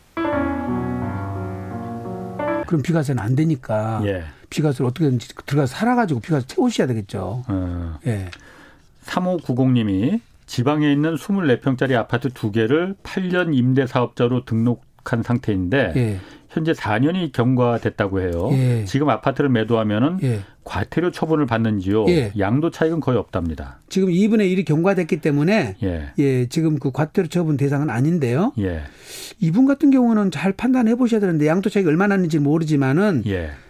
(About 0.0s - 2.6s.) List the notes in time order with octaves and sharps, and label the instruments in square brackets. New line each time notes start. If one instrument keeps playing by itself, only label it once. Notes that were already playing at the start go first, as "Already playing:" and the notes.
[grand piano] E4
D4
E2 C#4
B2 F#3
G2
F#3
A#2
F#3
D4
E4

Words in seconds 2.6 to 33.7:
그럼 비과세는 안 되니까 예. 비과세를 어떻게든지 들어가서 살아가지고 비과세 채우셔야 되겠죠. 어. 예. 3590님이 지방에 있는 24평짜리 아파트 두 개를 8년 임대 사업자로 등록한 상태인데 예. 현재 4년이 경과됐다고 해요. 예. 지금 아파트를 매도하면은 예. 과태료 처분을 받는지요? 예. 양도 차익은 거의 없답니다. 지금 2분의 1이 경과됐기 때문에 예. 예, 지금 그 과태료 처분 대상은 아닌데요. 예. 이분 같은 경우는 잘 판단해 보셔야 되는데 양도 차익이 얼마나 있는지 모르지만은 예.